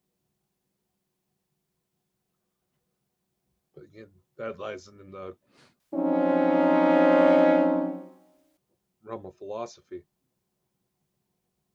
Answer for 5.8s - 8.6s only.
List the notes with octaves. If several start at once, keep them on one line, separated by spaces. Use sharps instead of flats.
F3 F#3 C4 C#4 D#4